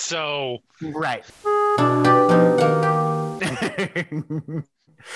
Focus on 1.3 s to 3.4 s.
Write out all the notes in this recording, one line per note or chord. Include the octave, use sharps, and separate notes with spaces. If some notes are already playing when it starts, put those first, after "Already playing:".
G#4
B2 D4 E4
G4 B4 D5
B2 F3 D#4
D#3 A#3 F#5
G4